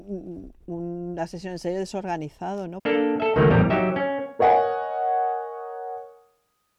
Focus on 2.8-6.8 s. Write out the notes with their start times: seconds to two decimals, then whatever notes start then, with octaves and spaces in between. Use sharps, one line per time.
2.85 A#3 D4 A4
3.20 A4 E5
3.36 C#2 D#3 F#3 A3 A#3
3.50 A#1 E2 A2 G3 G4 A#5
3.70 F#3 D#4 G4 E5
3.96 C#4
4.39 A#4 C#5 D#5 F#5 G#5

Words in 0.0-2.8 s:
una sesión en serio desorganizado, ¿no?